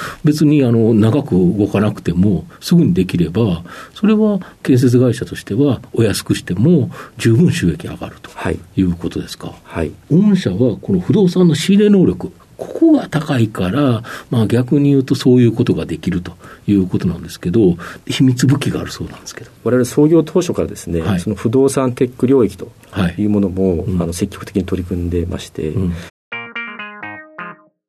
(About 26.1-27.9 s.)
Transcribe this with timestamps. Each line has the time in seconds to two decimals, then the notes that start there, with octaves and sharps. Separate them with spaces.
26.32 A#2 A#3 A#4
26.56 A#3 A#4
26.68 G#3
26.79 G#3 G#4
27.03 G#2 D#4
27.38 F3 G#3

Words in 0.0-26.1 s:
別にあの長く動かなくても、すぐにできれば、それは建設会社としてはお安くしても十分収益上がるとはい。いうことですか。はい。御社はこの不動産の仕入れ能力、ここが高いから、まあ逆に言うとそういうことができるということなんですけど、秘密武器があるそうなんですけど。我々創業当初からですね、はいその不動産テック領域とはいいうものも、うんあの積極的に取り組んでまして、うんいわ